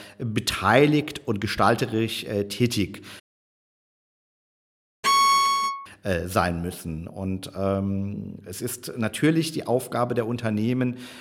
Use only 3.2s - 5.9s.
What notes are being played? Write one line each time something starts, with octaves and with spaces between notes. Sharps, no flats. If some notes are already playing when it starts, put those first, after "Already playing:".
C#6